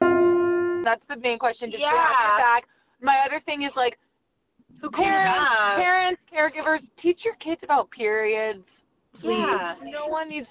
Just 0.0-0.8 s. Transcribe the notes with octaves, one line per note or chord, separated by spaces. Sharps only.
F4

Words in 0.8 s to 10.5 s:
That's the main question. Did she have Yeah. your back? My other thing is like, Who parents, up? parents, caregivers, teach your kids about periods. Please. Yeah. No one needs